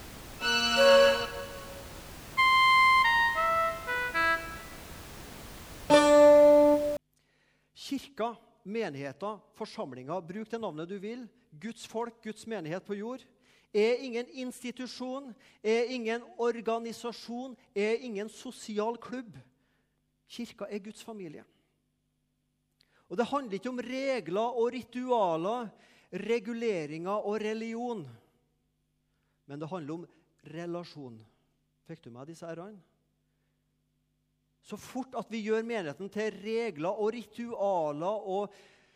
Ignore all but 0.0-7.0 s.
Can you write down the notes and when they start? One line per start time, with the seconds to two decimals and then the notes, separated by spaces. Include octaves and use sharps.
0.43 A#3 E6 F#6
0.77 C#5
2.38 C6
3.04 A#5
3.36 E5
3.87 B4
4.14 E4
5.90 D4 D5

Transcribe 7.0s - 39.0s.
Kirka, menigheter, forsamlinger, bruk det navnet du vil. Guds folk, Guds menighet på jord. Er ingen institusjon, er ingen organisasjon, er ingen sosial klubb. Kirka er Guds familie. Og Det handler ikke om regler og ritualer reguleringer og religion. Men det handler om relasjon. Fikk du med disse r-ene? Så fort at vi gjør menigheten til regler og ritualer og